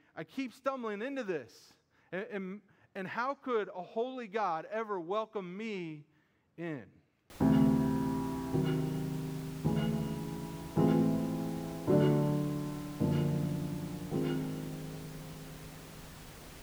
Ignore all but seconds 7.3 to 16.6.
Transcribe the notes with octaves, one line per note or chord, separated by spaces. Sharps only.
D2 C3 E3
C3 D#3 F#3
D2 C#3 E3 G#3 C#4
A2 E3 G#3 C4 F4
D3 F#3 A3 D4
F#2 D3 F3 A#3
D#3 G#3 C4 F4